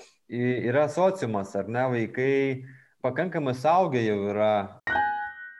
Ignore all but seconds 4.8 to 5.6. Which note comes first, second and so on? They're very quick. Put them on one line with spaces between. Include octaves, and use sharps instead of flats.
A#6 F#6 G6 G#5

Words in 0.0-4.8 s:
yra sociumas, ar ne, vaikai pakankamai saugia jau yra